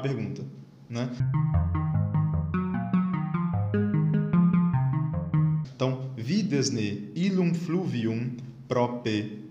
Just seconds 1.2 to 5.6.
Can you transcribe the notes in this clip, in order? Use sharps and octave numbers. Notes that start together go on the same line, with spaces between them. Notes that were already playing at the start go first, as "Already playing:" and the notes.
Already playing: C3
D#3
F2
D#3
G#2
D#3
F2
F#3
A#2
F#3
D#3
F3
G#2
G#3
D#3
G#3
F3
F3
C3
D#3
F2
D#3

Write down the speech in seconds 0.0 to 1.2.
pergunta. Né?